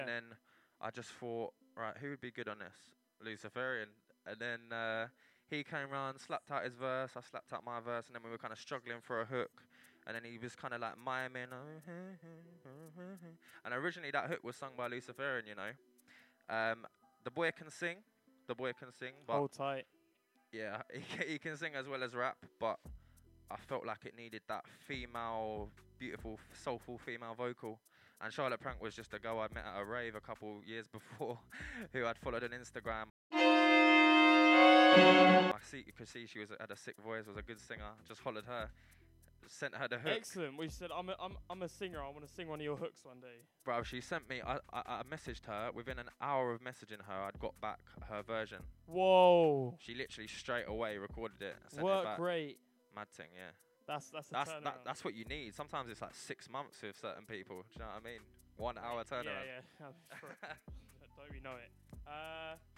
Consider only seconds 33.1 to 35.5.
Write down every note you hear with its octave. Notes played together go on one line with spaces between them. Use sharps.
D#4 F4 C5
C#5 F#5
F#3 D4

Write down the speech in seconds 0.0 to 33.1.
and then I just thought, right, who would be good on this? Luciferian. And then uh, he came round, slapped out his verse. I slapped out my verse, and then we were kind of struggling for a hook. And then he was kind of like miming. And originally that hook was sung by Luciferian, you know. Um, the boy can sing. The boy can sing. But Hold tight. yeah, he, he can sing as well as rap, but I felt like it needed that female, beautiful, soulful female vocal. And Charlotte Plank was just a girl I met at a rave a couple years before, who I'd followed on Instagram.